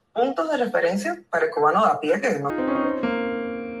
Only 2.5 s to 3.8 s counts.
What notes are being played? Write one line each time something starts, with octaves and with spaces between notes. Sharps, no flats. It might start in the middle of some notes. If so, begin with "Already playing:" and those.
Already playing: D#4 F4 G#4
C4
C#4
D#4
C4
A#3